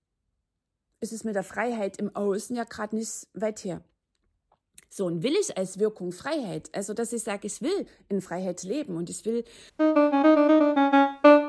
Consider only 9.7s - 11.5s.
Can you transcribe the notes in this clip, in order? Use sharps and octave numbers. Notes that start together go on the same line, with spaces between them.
D#4
D4
C#4
D#4
D4
D#4
D4
C#4
C#4
D4